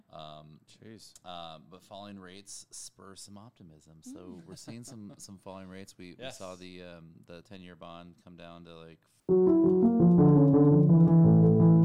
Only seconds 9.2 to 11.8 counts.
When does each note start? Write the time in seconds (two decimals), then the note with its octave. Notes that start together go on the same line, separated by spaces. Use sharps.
9.29 F#3
9.47 E4
9.64 F#3
9.82 A#3
10.00 F3
10.18 D3
10.35 C#4
10.53 D3
10.71 F3
10.89 E3
11.07 E3
11.24 A2
11.42 A3
11.60 E3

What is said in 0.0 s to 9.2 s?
Um, Jeez. um, but falling rates spur some optimism. So we're seeing some some falling rates. We, we saw the um, the ten year bond come down to like